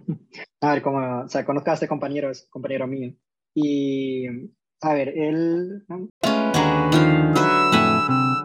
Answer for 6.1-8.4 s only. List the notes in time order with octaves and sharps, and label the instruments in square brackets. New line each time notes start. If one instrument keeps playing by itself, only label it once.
[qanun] G#3 C#4 [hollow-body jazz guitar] A3 E5 [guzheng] F4 [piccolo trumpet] B4
[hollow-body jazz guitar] D#2 A#5 [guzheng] D3 G#3 F#4 [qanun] G#5
[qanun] D#3 F3 F5
[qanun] F#3 B4 E5 [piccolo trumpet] E6
[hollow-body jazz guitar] F2 A2 A3 [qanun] F#5 G#5 B5
[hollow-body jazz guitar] C3 [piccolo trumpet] E6